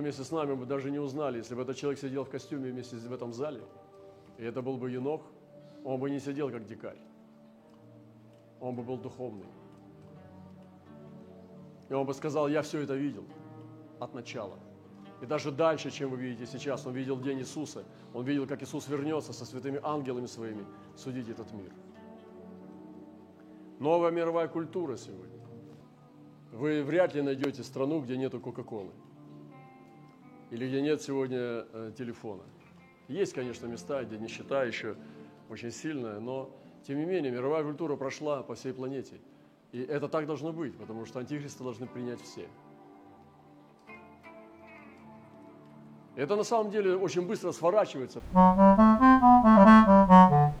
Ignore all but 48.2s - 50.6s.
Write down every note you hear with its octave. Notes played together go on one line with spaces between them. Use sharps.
F#3
G3
A3
C4
B3
A3
G3
A3
G3
F#3
D3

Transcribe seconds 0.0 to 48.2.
вместе с нами, мы бы даже не узнали, если бы этот человек сидел в костюме вместе в этом зале, и это был бы Енох– он бы не сидел как дикарь. Он бы был духовный. И он бы сказал, я все это видел от начала. И даже дальше, чем вы видите сейчас, он видел день Иисуса. Он видел, как Иисус вернется со святыми ангелами своими судить этот мир. Новая мировая культура сегодня. Вы вряд ли найдете страну, где нету Кока-Колы. Или где нет сегодня э, телефона. Есть, конечно, места, где нищета еще очень сильная, но тем не менее мировая культура прошла по всей планете. И это так должно быть, потому что антихриста должны принять все. Это на самом деле очень быстро сворачивается,